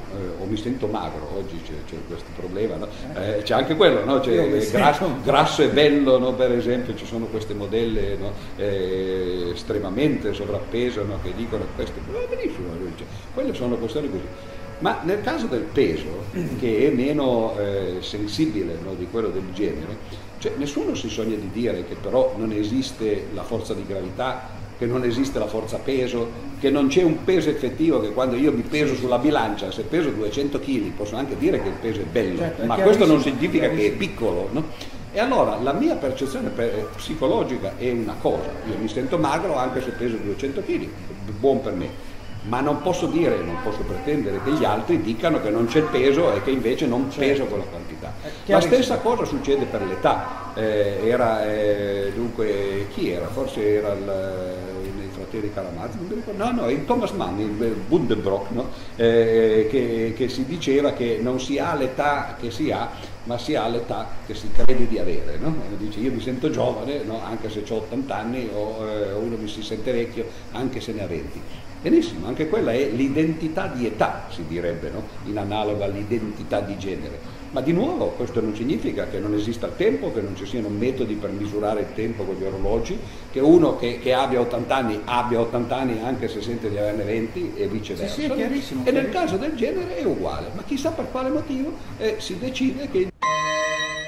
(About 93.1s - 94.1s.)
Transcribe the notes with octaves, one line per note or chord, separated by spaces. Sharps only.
D#3 D#5 C6 B6